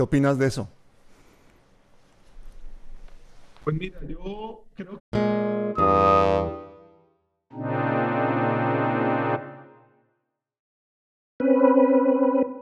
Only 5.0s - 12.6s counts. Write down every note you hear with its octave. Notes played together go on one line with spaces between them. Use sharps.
A#2 G#3
E2 G2 D#6
A#2 C#3 C4 D4 D#4
C4 C#4 B4